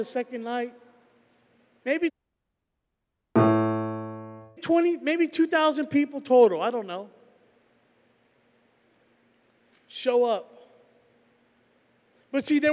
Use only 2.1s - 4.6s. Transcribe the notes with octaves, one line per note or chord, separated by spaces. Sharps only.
A2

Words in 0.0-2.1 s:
second night. Maybe